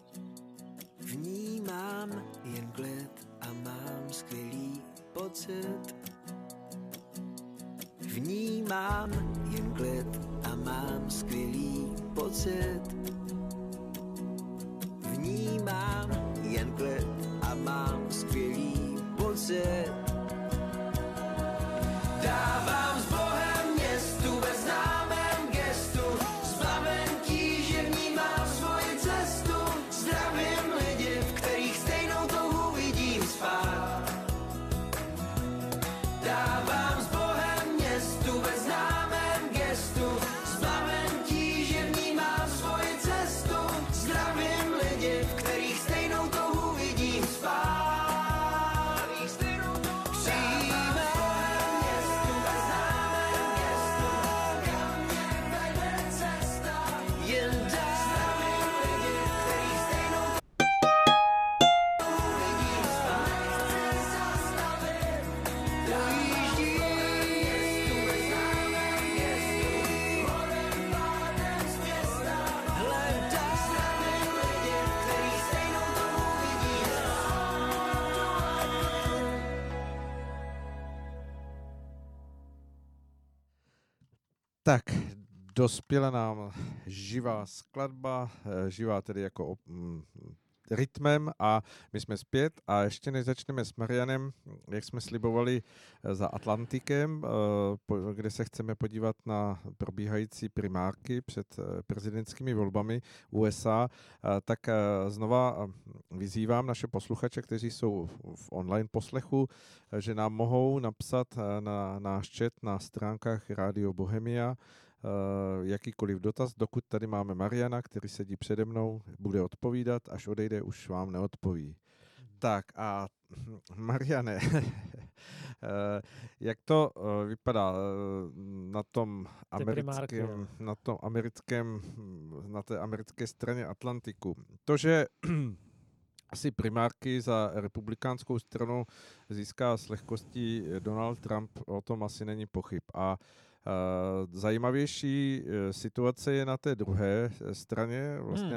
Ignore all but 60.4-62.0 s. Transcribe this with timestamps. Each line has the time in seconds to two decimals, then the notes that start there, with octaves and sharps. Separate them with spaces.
60.60 G5
60.82 D#5
61.07 G#5
61.61 F5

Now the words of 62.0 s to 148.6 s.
dospěla nám živá skladba, eh, živá tedy jako mm, rytmem a my jsme zpět a ještě než začneme s Marianem, jak jsme slibovali eh, za Atlantikem, eh, kde se chceme podívat na probíhající primárky před prezidentskými volbami USA, tak znova vyzývám naše posluchače, kteří jsou v online poslechu, že nám mohou napsat na náš chat na stránkách Radio Bohemia jakýkoliv dotaz, dokud tady máme Mariana, který sedí přede mnou, bude odpovídat, až odejde, už vám neodpoví. Tak a Mariane, eh, jak to eh, vypadá eh, na tom americkém, na tom americkém, na té americké straně Atlantiku? To, že asi primárky za republikánskou stranu získá s lehkostí Donald Trump, o tom asi není pochyb. A Uh, zajímavější uh, situace je na té druhé straně, vlastně Hmm.